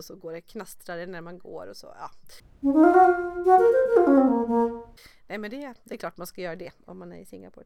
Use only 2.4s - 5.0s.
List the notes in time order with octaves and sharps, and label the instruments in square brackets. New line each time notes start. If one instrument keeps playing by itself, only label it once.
[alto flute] C#4
D#4
F4
F#4
F4
F#4
A#4
C5
A#4
F4
C#4
C4
A#3
A#3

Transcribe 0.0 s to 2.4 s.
och så går det knastrar det när man går och så ja.